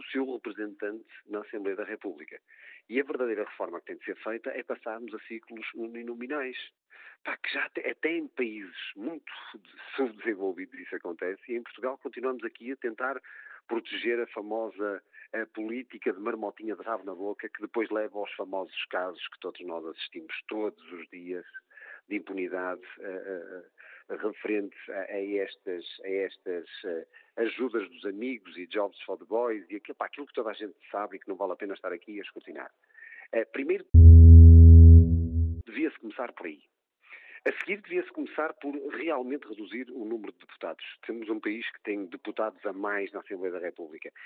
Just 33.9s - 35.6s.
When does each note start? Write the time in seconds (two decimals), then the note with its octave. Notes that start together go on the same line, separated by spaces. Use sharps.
33.94 E2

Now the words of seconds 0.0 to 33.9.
seu representante na Assembleia da República. E a verdadeira reforma que tem de ser feita é passarmos a ciclos uninominais. Pá, que já até, até em países muito subdesenvolvidos isso acontece, e em Portugal continuamos aqui a tentar proteger a famosa a política de marmotinha de rabo na boca que depois leva aos famosos casos que todos nós assistimos todos os dias de impunidade referente a, a, estas, a estas ajudas dos amigos e jobs for the boys e aquilo, pá, aquilo que toda a gente sabe e que não vale a pena estar aqui a escrutinar. primeiro